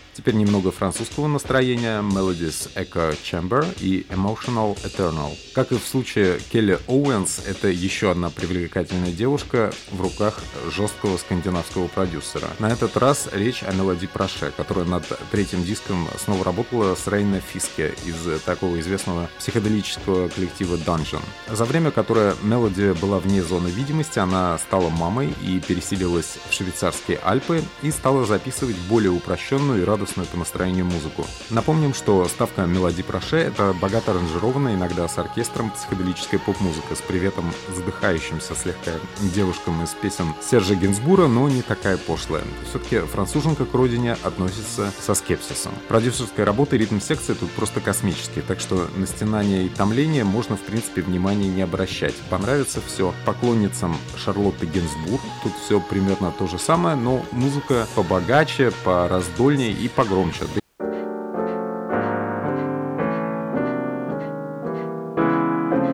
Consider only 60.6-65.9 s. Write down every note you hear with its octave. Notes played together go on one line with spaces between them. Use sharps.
F#3 A3 D4 G4 A#4
F3 A3 C#4 F#4 A4
G#2 F3 A#3 D4 F#4
D3 G3 C4
E3 A3 C#4
C3 F3 A#3 D4 F#4
D#3 G#3 C#4
E3 G3 A#3
C#3 E3 G#3 B3 E4
C#3 F3 A3 C4